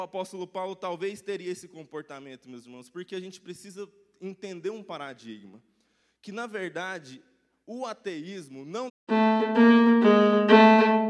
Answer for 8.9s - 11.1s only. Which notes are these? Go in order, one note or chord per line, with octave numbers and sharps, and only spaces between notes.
A3
A#3
G#3
A3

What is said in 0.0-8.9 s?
apóstolo Paulo talvez teria esse comportamento, meus irmãos? Porque a gente precisa entender um paradigma. Que, na verdade, o ateísmo, não